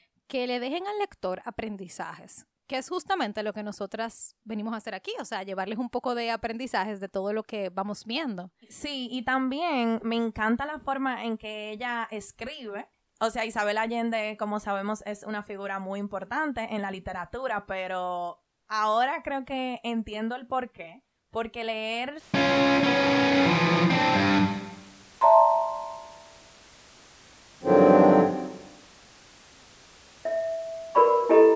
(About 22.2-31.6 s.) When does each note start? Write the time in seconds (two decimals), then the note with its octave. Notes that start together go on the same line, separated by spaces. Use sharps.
22.35 C#4 F4
22.84 B3 C#4
23.46 E3 F3
23.91 C4 D4
24.15 G2
25.21 D5 E5 A5 A#5 C6
27.63 G2 D3 D#3 F3 F#3 C4
30.25 E5
30.95 F#4 A#4 B4 D5 B5 C#6
31.29 E4 G4 A4 D#5 A#5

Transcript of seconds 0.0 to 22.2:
que le dejen al lector aprendizajes que es justamente lo que nosotras venimos a hacer aquí, o sea, llevarles un poco de aprendizajes de todo lo que vamos viendo. Sí, y también me encanta la forma en que ella escribe. O sea, Isabel Allende, como sabemos, es una figura muy importante en la literatura, pero ahora creo que entiendo el por qué. Porque leer